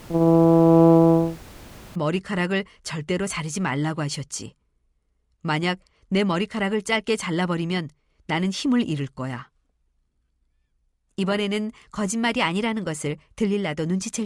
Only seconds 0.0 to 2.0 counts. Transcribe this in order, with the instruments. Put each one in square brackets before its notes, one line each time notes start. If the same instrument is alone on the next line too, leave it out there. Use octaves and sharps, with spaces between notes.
[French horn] E3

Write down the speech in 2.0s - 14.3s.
머리카락을 절대로 자르지 말라고 하셨지. 만약 내 머리카락을 짧게 잘라버리면 나는 힘을 잃을 거야. 이번에는 거짓말이 아니라는 것을 들릴라도 눈치챌